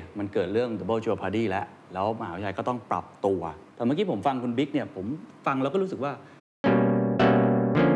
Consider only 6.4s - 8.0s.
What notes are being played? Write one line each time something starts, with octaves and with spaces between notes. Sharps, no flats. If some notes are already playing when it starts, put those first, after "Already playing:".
B2 G3 A#3 C#4
B2 G3 A#3 C#4 E5 F#5
D3 F3 A#3 C#4